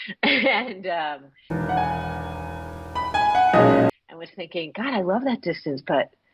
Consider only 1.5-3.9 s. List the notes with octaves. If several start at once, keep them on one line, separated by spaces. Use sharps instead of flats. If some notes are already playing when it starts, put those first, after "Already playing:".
Already playing: E1 E2 D#3
F#5
G#5
B5
G#5
F#5
B1 A#2 G#3 C#4 D#5